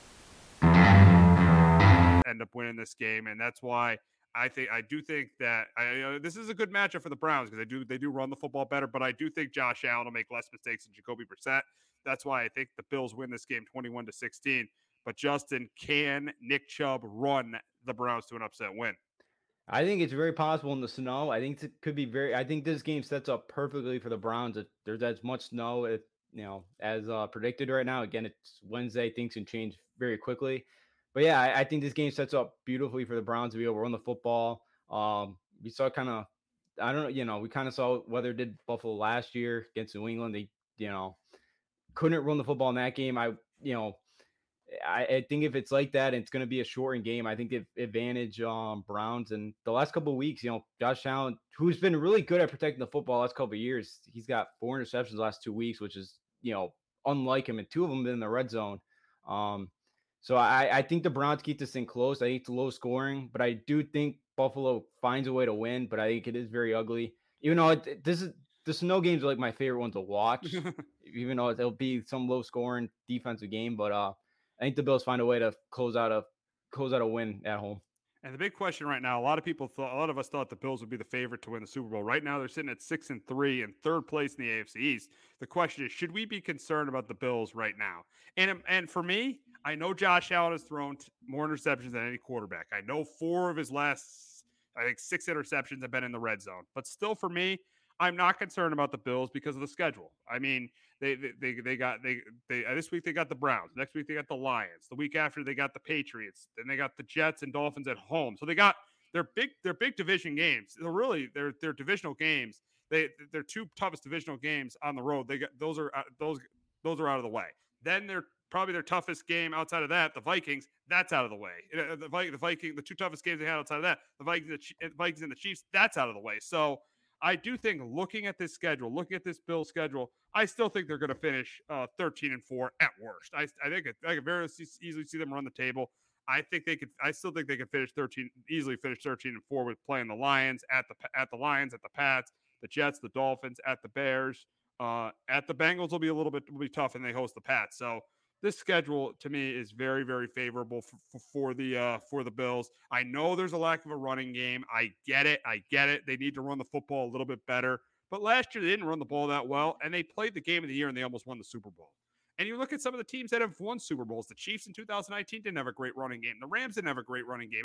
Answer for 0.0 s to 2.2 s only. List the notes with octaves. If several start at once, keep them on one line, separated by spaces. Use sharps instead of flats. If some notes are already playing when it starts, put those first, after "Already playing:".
E2
F2
G2
G2
F2
F2
E2
G2
F2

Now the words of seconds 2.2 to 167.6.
end up winning this game, and that's why I think I do think that I, this is a good matchup for the Browns because they do they do run the football better, but I do think Josh Allen will make less mistakes than Jacoby Brissett. That's why I think the Bills win this game 21 to 16. But Justin, can Nick Chubb run the Browns to an upset win? I think it's very possible in the snow. I think it could be very. I think this game sets up perfectly for the Browns. If there's as much snow, if, you know, as uh, predicted right now. Again, it's Wednesday. Things can change very quickly. But yeah, I, I, think this game sets up beautifully for the Browns to be able to run the football. Um, we saw kind of, I don't know, you know, we kind of saw whether did Buffalo last year against New England. They, you know, couldn't run the football in that game. I, you know, I, I, think if it's like that, it's going to be a shortened game. I think advantage um, Browns and the last couple weeks, you know, Josh Allen, who's been really good at protecting the football last couple years, he's got four interceptions last two weeks, which is you know unlike him, and two of them in the red zone. Um, so I, I think the Browns keep this thing close. I think it's low scoring, but I do think Buffalo finds a way to win. But I think it is very ugly. Even though it, this is the snow games are like my favorite ones to watch, even though it'll be some low scoring defensive game. But uh, I think the Bills find a way to close out a close out a win at home. And the big question right now, a lot of people thought, a lot of us thought the Bills would be the favorite to win the Super Bowl. Right now, they're sitting at six and three and third place in the AFC East. The question is, should we be concerned about the Bills right now? And and for me, I know Josh Allen has thrown more interceptions than any quarterback. I know four of his last, I think six interceptions have been in the red zone. But still, for me, I'm not concerned about the Bills because of the schedule. I mean, they they they got they they uh, this week they got the Browns. Next week they got the Lions. The week after they got the Patriots. Then they got the Jets and Dolphins at home. So they got their big their big division games. They're really they're they're divisional games. They their two toughest divisional games on the road. They got those are uh, those those are out of the way. Then they're probably their toughest game outside of that, the Vikings, that's out of the way. The, the, the Viking, the two toughest games they had outside of that, the Vikings, the Vikings and the Chiefs, that's out of the way. So I do think looking at this schedule, looking at this Bill schedule, I still think they're going to finish uh, 13 and four at worst. I, I think I could very easily see them run the table. I think they could. I still think they could finish 13 easily. Finish 13 and four with playing the Lions at the at the Lions at the Pats, the Jets, the Dolphins at the Bears, uh, at the Bengals will be a little bit will be tough, and they host the Pats. So this schedule to me is very very favorable for, for the uh, for the Bills. I know there's a lack of a running game. I get it. I get it. They need to run the football a little bit better. But last year they didn't run the ball that well, and they played the game of the year and they almost won the Super Bowl. And you look at some of the teams that have won Super Bowls. The Chiefs in 2019 didn't have a great running game. The Rams didn't have a great running game.